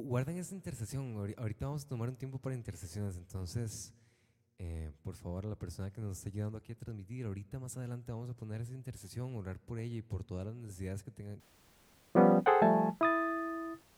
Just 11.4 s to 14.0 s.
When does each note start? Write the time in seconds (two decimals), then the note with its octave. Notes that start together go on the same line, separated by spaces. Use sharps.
12.15 F3 G3 B3 C#4
12.46 G#4 A4 C5 F#5 G5
12.62 F3 G3 A3 G#5 A5
13.01 E4 D#6 A6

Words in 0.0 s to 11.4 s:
guarden esta intercesión. Ahori- Ahorita vamos a tomar un tiempo para intercesiones. Entonces, eh, por favor, a la persona que nos está ayudando aquí a transmitir, ahorita más adelante vamos a poner esa intercesión, orar por ella y por todas las necesidades que tengan,